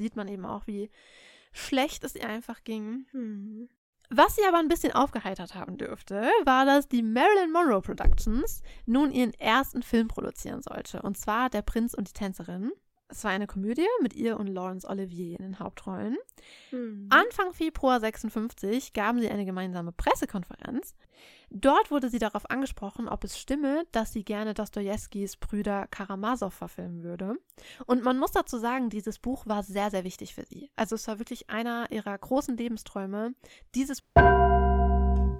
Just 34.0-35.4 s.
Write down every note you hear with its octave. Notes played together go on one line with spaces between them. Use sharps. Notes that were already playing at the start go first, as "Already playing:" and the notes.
C2 B2 A#3 G4 F5 B5 G6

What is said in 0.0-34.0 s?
sieht man eben auch, wie schlecht es ihr einfach ging. Hm. Was sie aber ein bisschen aufgeheitert haben dürfte, war, dass die Marilyn Monroe Productions nun ihren ersten Film produzieren sollte. Und zwar Der Prinz und die Tänzerin. Es war eine Komödie mit ihr und Laurence Olivier in den Hauptrollen. Mhm. Anfang Februar 56 gaben sie eine gemeinsame Pressekonferenz. Dort wurde sie darauf angesprochen, ob es stimme, dass sie gerne Dostojewskis Brüder Karamasow verfilmen würde. Und man muss dazu sagen, dieses Buch war sehr, sehr wichtig für sie. Also es war wirklich einer ihrer großen Lebensträume, dieses